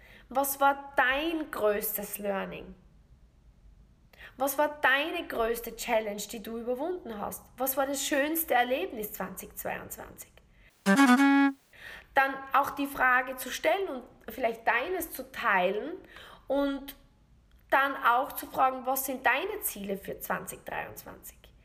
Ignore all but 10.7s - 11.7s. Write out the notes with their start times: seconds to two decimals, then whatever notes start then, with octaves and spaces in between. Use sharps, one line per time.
10.86 G3
10.97 C#4
11.07 B3
11.17 C#4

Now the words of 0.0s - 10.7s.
Was war dein größtes Learning? Was war deine größte Challenge, die du überwunden hast? Was war das schönste Erlebnis 2022?